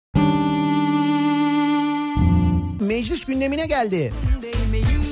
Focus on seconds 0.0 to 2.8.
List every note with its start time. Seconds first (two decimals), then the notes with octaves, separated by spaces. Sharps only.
0.16 D#3 G3 C#4 D4
2.17 D#1 F2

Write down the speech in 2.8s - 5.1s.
meclis gündemine geldi. değmeyin